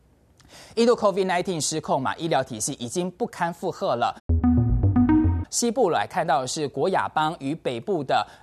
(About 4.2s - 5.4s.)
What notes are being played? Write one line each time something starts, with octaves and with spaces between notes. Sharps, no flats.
E2
B3
A#2
G#1
G2
B3
D#4
F2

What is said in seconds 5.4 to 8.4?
西部来看到的是国亚邦与北部的。